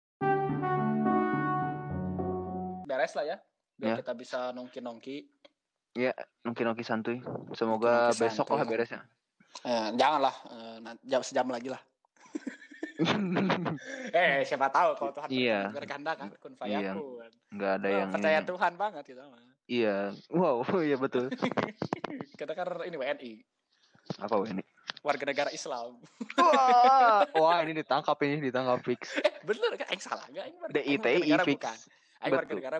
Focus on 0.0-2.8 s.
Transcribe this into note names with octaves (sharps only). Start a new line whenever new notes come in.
D3 G4
D3
F#4
A3
D#4 F#4
D3
D3
F#2
F#4
F#3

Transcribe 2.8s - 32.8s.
beres lah ya. Biar Ya. kita bisa nongki-nongki. Mungkin oke santuy. Semoga Nongki-nongki besok santuy. lah beresnya. Eh, janganlah eh, sejam lagi lah. Eh, siapa tahu kalau Tuhan Iya. berkehendak kan kun Iya. fayakun. Nggak ada Wah, yang percaya ini. Tuhan banget gitu mah. Iya. Wow, iya betul. Kita kan ini WNI, Apa ini? warga negara Islam. Wah, wah ini ditangkap ini ditangkap fix. Eh, bener kan? Aing salah enggak? DITI negara fix. bukan. Aing warga negara